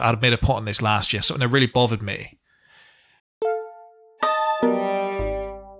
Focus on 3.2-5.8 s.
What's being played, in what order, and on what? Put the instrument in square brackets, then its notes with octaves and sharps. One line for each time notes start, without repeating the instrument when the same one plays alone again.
[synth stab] A4 F5
[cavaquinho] D#5 [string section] A5
[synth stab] F#3 B3 A#4 [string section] G3
[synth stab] G#1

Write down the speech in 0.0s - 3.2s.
I made a point on this last year. Something that really bothered me.